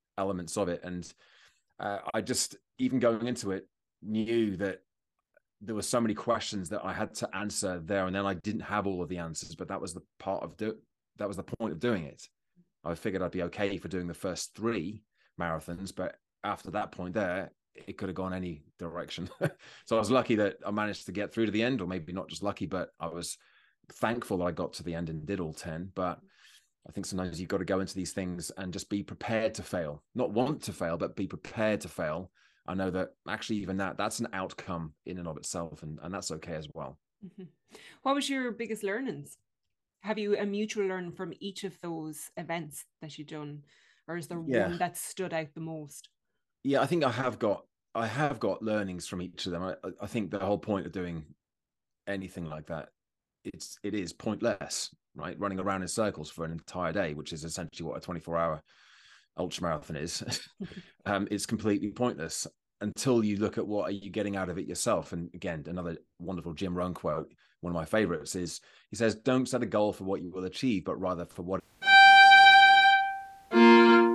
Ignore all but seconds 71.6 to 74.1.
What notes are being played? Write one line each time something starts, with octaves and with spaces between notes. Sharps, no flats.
G5
A#3 F4